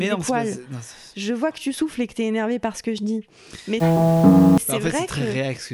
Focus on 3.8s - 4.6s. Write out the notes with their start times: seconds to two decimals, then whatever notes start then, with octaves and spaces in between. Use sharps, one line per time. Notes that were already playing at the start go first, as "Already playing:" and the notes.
Already playing: E3
3.97 E3
4.24 F#2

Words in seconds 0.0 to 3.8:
Mais des non, pas- poils. non, Je vois que tu souffles et que t'es énervé par ce que je dis. Mais